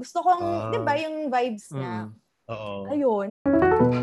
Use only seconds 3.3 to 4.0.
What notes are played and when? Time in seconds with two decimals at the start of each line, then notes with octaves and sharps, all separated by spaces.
3.46 C#4
3.53 E4
3.62 F#4
3.71 A4
3.79 B2 B4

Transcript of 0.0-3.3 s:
Gusto kong, Ah. di ba, yung vibes niya. Mm. Oo. Ayun.